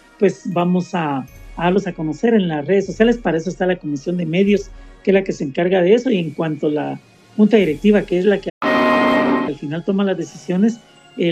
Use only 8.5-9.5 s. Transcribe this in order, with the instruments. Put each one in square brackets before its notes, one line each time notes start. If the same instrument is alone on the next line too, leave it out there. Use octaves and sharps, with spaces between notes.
[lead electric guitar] D#2 B2 [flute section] D#5 C6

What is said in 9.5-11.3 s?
al final toma las decisiones, eh,